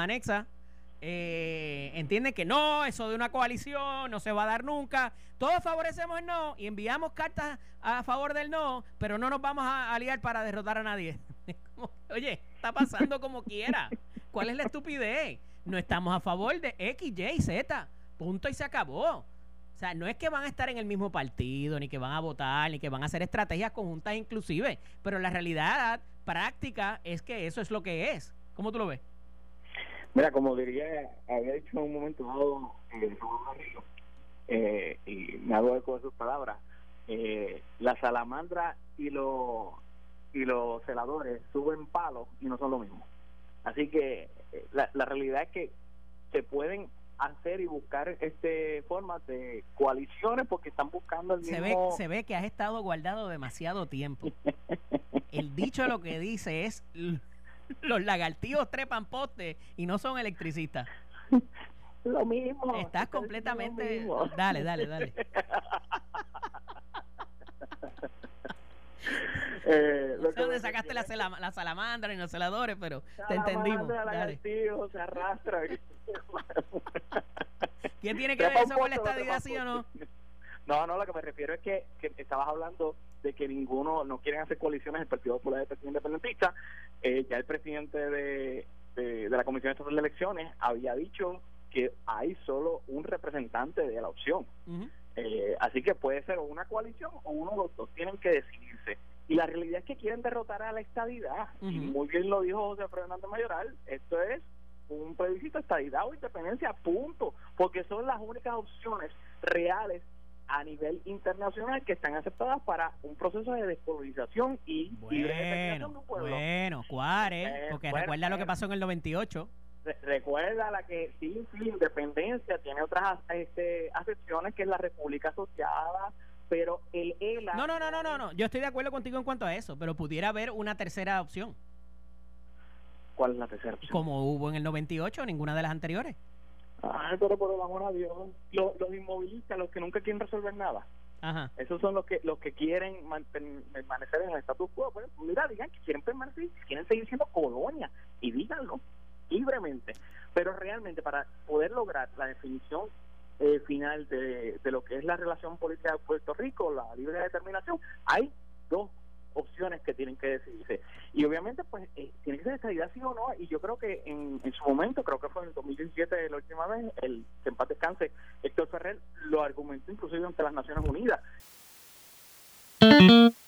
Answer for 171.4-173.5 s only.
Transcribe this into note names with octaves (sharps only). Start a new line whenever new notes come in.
A3
D4
F#3
A#3